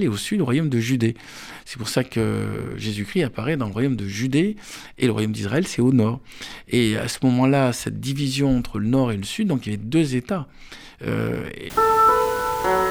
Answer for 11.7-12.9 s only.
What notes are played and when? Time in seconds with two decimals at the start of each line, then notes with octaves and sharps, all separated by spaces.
11.77 A4
12.08 B4
12.64 F#3